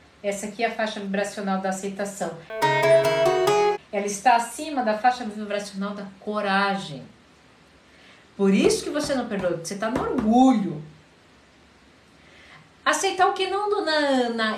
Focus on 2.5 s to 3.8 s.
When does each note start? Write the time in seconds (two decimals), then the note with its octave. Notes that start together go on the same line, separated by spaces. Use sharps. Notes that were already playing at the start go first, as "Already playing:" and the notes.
Already playing: A3
2.62 C#3 D#4
2.83 C#3 E4
3.04 D#3 E4
3.26 D#3 F#4
3.47 F#3 G#4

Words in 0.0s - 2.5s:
Essa aqui é a faixa vibracional da aceitação.